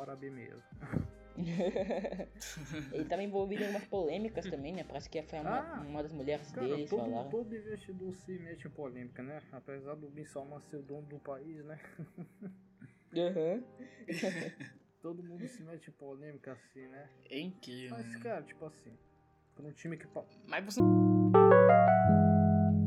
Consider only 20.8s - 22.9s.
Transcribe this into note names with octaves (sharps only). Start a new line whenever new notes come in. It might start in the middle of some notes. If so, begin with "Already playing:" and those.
Already playing: A2 F#3 D#4 F4
G4 A4
B4 C#5
D#5 F5
E5 F#5
G2 E3 G#3